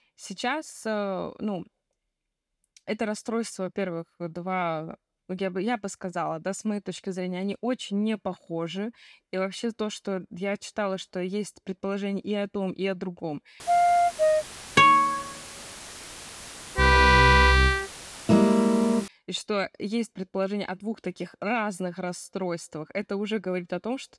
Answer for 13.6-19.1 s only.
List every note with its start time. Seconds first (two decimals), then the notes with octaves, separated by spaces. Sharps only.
13.67 F5
14.19 D#5
14.77 C#5
16.78 C2 G4 B4
18.29 G3 G#3 A#3 E4